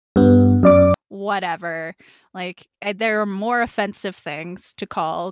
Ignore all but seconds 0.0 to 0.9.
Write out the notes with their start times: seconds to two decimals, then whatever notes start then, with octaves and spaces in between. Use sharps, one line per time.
0.16 G2 B3
0.63 F#2 D5 D6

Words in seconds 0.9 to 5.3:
Whatever. Like there are more offensive things to call